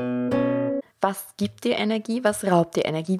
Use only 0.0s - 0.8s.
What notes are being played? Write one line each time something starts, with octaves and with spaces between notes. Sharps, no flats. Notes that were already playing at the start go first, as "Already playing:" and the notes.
Already playing: B2 B3
B2 C#4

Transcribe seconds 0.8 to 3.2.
Was gibt dir Energie? Was raubt dir Energie?